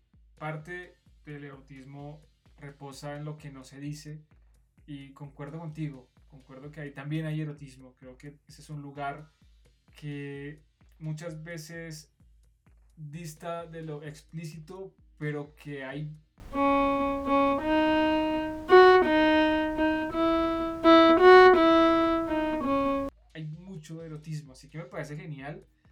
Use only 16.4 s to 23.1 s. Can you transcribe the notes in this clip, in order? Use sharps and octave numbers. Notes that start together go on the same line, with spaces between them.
C#4
C#4
D#4
F#4
D#4
D#4
E4
E4
F#4
E4
D#4
C#4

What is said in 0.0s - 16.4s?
parte del erotismo reposa en lo que no se dice y concuerdo contigo, concuerdo que ahí también hay erotismo, creo que ese es un lugar que muchas veces dista de lo explícito, pero que hay,